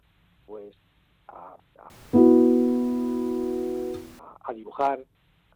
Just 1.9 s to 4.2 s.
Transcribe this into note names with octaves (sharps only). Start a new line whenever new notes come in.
B3 E4 F#4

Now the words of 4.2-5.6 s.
dibujar